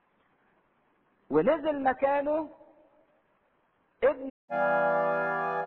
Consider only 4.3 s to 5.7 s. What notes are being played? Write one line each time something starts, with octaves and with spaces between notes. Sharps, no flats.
E3 G3 B3 D5 F5 G#5